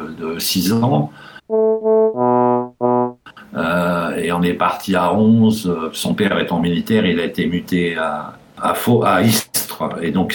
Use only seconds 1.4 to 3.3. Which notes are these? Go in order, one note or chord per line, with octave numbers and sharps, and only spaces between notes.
A3
A3
B2
B2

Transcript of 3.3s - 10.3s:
et on est parti à 11. Son père étant militaire, il a été muté à, à, Faux, à Istres, et donc